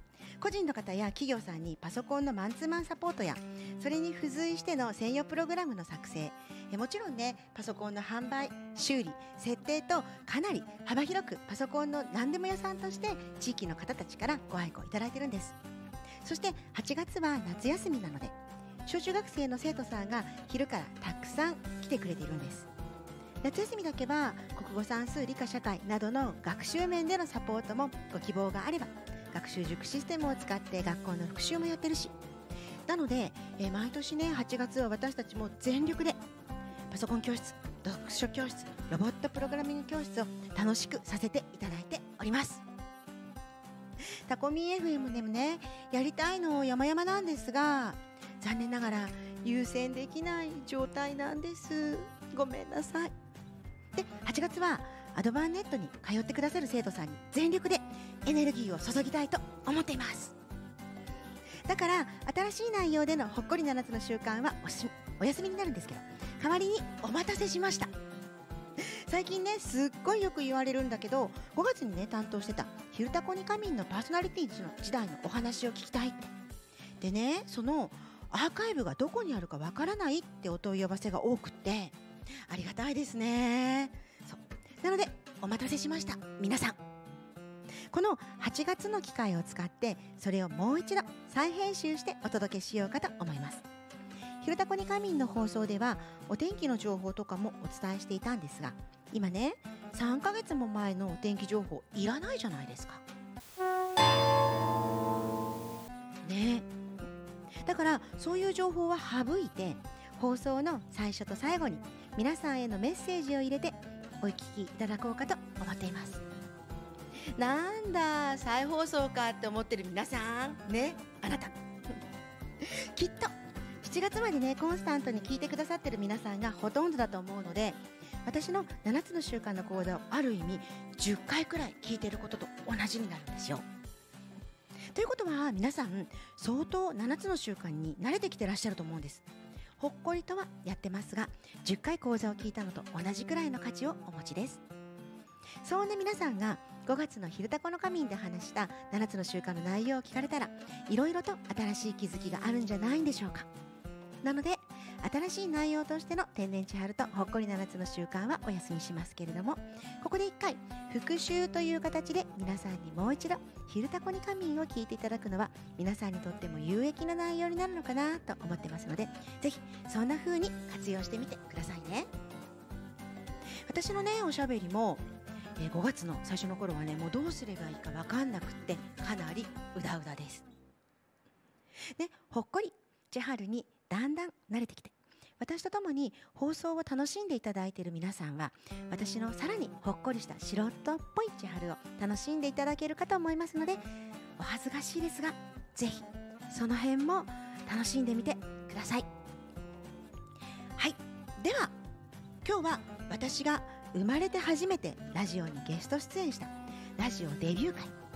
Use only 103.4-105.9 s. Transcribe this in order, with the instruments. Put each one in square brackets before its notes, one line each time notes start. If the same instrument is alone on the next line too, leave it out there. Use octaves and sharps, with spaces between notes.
[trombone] F#4
[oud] F#2 A#2 D#4 [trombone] C#5 [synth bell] A5 C6
[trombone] A2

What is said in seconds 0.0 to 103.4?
個人の方や企業さんにパソコンのマンツーマンサポートやそれに付随しての専用プログラムの作成。えもちろんねパソコンの販売修理設定とかなり幅広くパソコンの何でも屋さんとして地域の方たちからご愛顧いただいてるんです。そして8月は夏休みなので 小中学生の生徒さんが昼からたくさん来てくれているんです。夏休みだけは国語算数理科社会などの学習面でのサポートもご希望があれば学習塾システムを使って学校の復習もやってるし。なので、えー毎年ね8月は私たちも全力で パソコン教室読書教室ロボットプログラミング教室を楽しくさせていただいております。タコミ FM でもね やりたいの山々なんですが残念ながら優先できない状態なんです。ごめんなさい。で8月は アドバンネットに通ってくださる生徒さんに全力でエネルギーを注ぎたいと思っています。だから新しい内容でのほっこり7つの習慣はおし お休みになるんですけど代わりにお待たせしました。最近ねすっごいよく言われるんだけど5月にね担当してた「ひるたこに仮眠」のパーソナリティーの時代のお話を聞きたいって。でねそのアーカイブがどこにあるかわからないってお問い合わせが多くってありがたいですね。なのでお待たせしました。皆さん。この8月の機会を使ってそれをもう一度再編集してお届けしようかと思います。ひるたこに仮眠の放送ではお天気の情報とかもお伝えしていたんですが今ね 3ヶ月も前のお天気情報いらないじゃないですか。